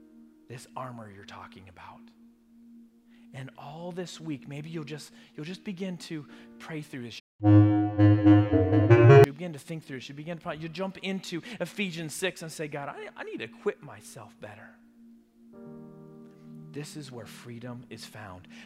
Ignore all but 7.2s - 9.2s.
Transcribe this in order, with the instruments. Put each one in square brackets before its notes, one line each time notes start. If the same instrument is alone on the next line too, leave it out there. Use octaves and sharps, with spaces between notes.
[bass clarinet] G#2
G#2
G#2
F#2
G#2
A#2
C#3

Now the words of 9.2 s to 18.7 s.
You'll begin to think through this. You begin to you jump into Ephesians 6 and say, God, I, I need to equip myself better. This is where freedom is found.